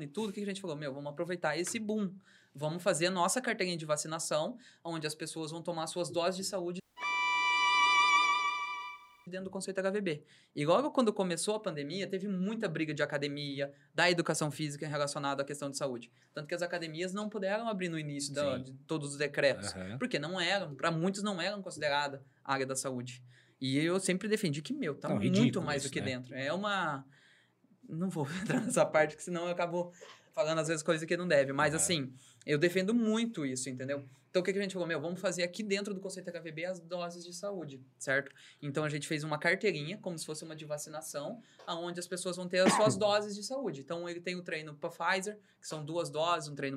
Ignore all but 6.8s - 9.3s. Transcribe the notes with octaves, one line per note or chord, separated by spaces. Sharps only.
B5 D6